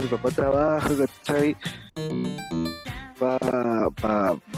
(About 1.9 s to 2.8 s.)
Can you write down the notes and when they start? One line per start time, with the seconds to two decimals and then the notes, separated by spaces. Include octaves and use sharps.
1.97 D#3
2.10 B1
2.25 D3
2.38 G5
2.51 E2
2.65 D5